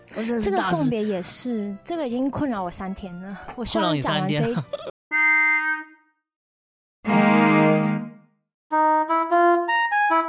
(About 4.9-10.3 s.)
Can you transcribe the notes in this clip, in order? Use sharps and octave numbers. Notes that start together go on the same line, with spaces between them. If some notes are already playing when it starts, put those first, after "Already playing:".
D#4 C7
D#3 G#3 A#3
D#4
E4
F4
A#5
G#5
E4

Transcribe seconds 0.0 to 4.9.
这个送别也是，这个已经困扰我三天了。我希望讲完这一